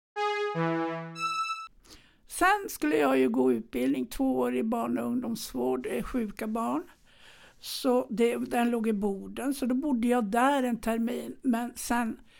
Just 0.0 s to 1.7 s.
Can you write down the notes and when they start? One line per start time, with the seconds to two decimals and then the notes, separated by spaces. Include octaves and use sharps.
0.16 G#4
0.54 E3
1.15 E6